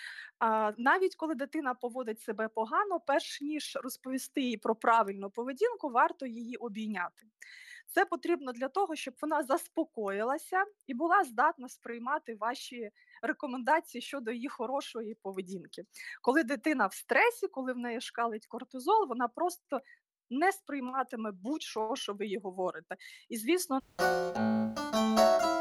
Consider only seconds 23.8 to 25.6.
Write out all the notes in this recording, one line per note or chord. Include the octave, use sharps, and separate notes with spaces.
F3 F#4 D5 F#5
A1
D4
A3 G5
D#4 F#4 C#5 E5 F#5 A5
E4 F5